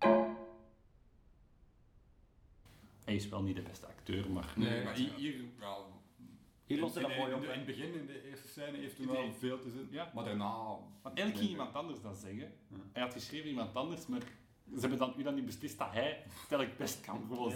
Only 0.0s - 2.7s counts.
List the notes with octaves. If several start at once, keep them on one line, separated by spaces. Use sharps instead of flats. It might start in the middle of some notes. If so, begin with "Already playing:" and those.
A3 F4 C#5 G#5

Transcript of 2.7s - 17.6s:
Hij is wel niet de beste acteur, maar... Nee, maar hier, hier ja, Hier lost hij dat mooi in, op. de- in het begin, in de eerste scène, heeft hij wel veel te. Ja. Maar daarna... Want eigenlijk ging iemand anders dat zeggen. Ja. Hij had geschreven iemand anders, maar ze hebben dan, u dan niet beslist dat hij het eigenlijk best kan gewoon Ja,